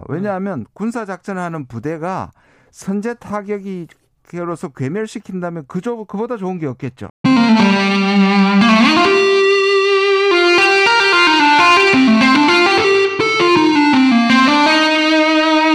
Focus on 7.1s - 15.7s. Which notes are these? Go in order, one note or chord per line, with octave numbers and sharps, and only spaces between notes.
C4
A#3
A3
G3
A#3
A3
D#4
F4
G4
F4
G4
A#4
G4
F4
D#4
D4
F4
G4
C4
A3
C4
D4
F4
G4
A4
G4
A4
F4
D#4
D4
C4
A#3
C4
D4
D#4